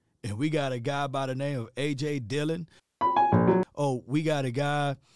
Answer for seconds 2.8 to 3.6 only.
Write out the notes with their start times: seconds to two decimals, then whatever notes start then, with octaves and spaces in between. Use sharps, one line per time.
3.01 B5
3.16 G#5
3.32 A#1
3.47 F#3